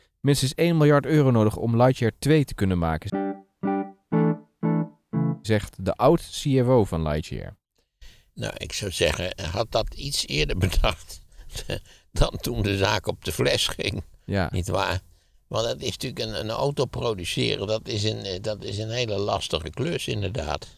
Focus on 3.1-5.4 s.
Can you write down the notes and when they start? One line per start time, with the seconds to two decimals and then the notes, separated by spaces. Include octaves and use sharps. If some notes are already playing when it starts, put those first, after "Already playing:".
3.12 G3 D4 G4
3.63 G3 D4 G4
4.12 E3 A3 D4 A4
4.63 E3 A3 D4 A4
5.13 C#3 E3 A3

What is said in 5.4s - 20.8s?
Zegt de oud-CFO van Lightyear. Nou, ik zou zeggen, had dat iets eerder bedacht dan toen de zaak op de fles ging. Ja, Niet waar? Want dat is natuurlijk een, een auto produceren, dat is een, eh, dat is een hele lastige klus inderdaad.